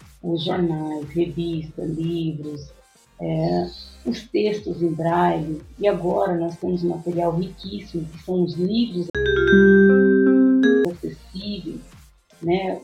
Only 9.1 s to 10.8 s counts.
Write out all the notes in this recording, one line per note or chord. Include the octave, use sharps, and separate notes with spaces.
C2 G#4
G4
F4
G3 G4
C4
C4
A#3 G#4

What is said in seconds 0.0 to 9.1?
os jornais, revistas, livros, é, os textos em braille, e agora nós temos um material riquíssimo, que são os livros